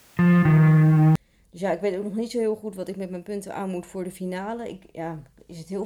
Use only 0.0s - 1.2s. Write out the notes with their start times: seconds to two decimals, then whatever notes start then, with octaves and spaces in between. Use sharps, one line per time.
0.19 F3
0.45 D#3